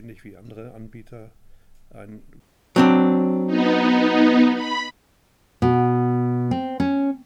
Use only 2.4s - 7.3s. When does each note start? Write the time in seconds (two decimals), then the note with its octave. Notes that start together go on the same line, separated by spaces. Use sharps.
2.76 F#3 C4 D4
3.47 B3 D#4
4.55 B5
5.62 B2
6.51 C4
6.80 C#4